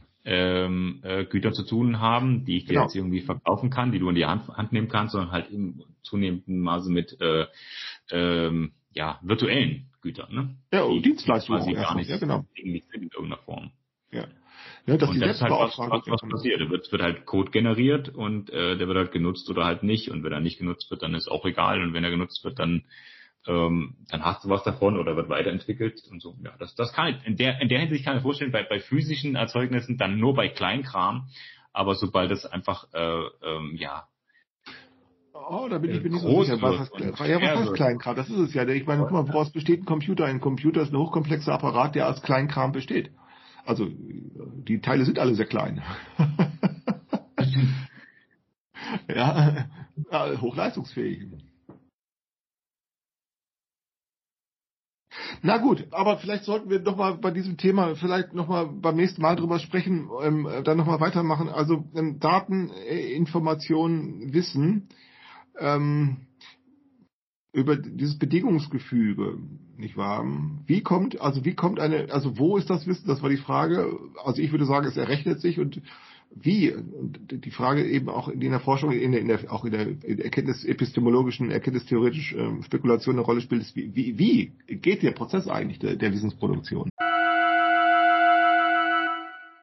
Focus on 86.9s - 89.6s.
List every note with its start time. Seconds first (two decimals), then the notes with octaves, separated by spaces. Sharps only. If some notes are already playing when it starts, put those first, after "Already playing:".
87.00 E4 F5 F#5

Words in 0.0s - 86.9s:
ähm, äh, Gütern zu tun haben, die ich dir Genau. jetzt irgendwie verkaufen kann, die du in die Hand, Hand nehmen kannst, sondern halt im zunehmenden Maße mit äh, ähm, ja, virtuellen Gütern. Ne? Ja, und Die Dienstleistungen quasi gar nicht ja, genau. sind in irgendeiner Form. ja. Ja, dass und die das ist halt was, was, was passiert. Da wird, wird halt Code generiert und äh, der wird halt genutzt oder halt nicht. Und wenn er nicht genutzt wird, dann ist auch egal. Und wenn er genutzt wird, dann ähm, dann hast du was davon oder wird weiterentwickelt und so. Ja, das, das kann ich, in der, in der Hinsicht kann ich mir vorstellen, bei, bei physischen Erzeugnissen dann nur bei Kleinkram, aber sobald es einfach, äh, ähm, ja, Oh, da bin ich äh, mir nicht so groß sicher. Wird und was, ja, heißt wird. Kleinkram? Das ist es ja. Ich meine, guck mal, woraus besteht ein Computer? Ein Computer ist ein hochkomplexer Apparat, der aus Kleinkram besteht. Also, die Teile sind alle sehr klein. ja, ja, hochleistungsfähig. Na gut, aber vielleicht sollten wir noch mal bei diesem Thema vielleicht noch mal beim nächsten Mal drüber sprechen, ähm, dann noch mal weitermachen. Also ähm, Daten, äh, Informationen, Wissen ähm, über dieses Bedingungsgefüge, nicht wahr? Wie kommt, also wie kommt eine, also wo ist das Wissen? Das war die Frage. Also ich würde sagen, es errechnet sich und wie? Und die Frage eben auch in der Forschung, in der, in der auch in der, Erkenntnis epistemologischen, erkenntnistheoretischen ähm, Spekulation eine Rolle spielt, ist, wie, wie, wie geht der Prozess eigentlich der, der Wissensproduktion?